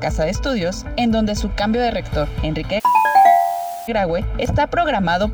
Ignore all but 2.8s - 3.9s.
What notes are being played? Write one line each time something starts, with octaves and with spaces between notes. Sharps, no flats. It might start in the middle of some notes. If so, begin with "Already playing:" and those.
B5
A5
D5
G5
F5